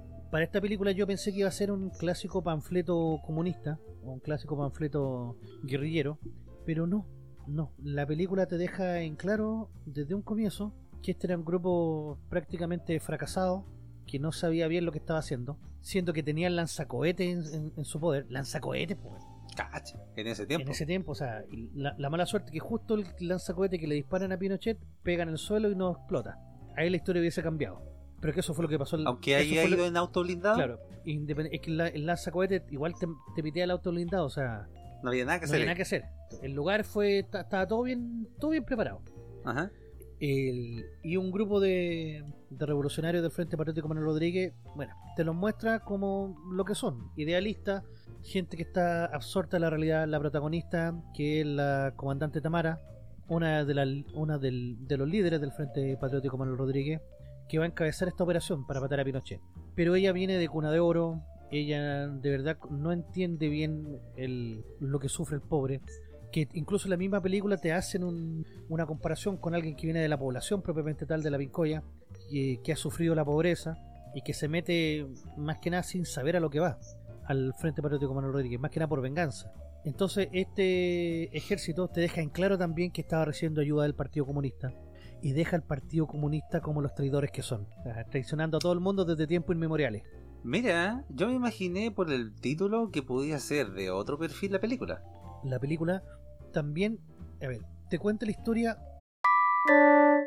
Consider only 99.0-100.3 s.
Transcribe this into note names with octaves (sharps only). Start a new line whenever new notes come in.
B5 D6 B6
D4 C#5 A6 B6